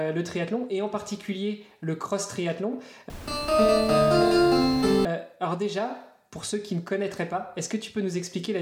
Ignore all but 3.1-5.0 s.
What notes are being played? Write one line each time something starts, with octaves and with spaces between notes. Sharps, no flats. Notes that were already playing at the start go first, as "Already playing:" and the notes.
D4
D#4
A3
D4
D3 D#4
F4
D3
F4
C4
G3 A4